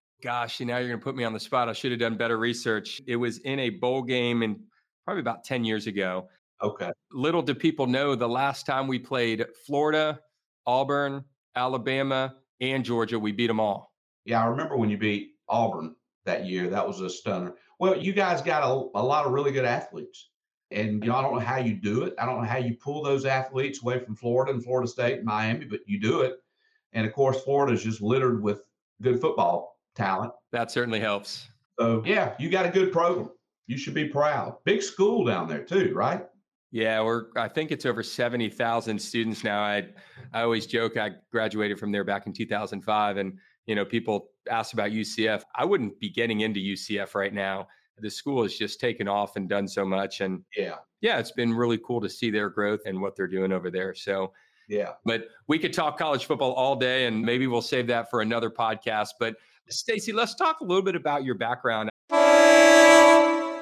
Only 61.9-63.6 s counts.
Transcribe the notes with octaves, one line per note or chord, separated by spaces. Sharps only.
C#4 D4 E4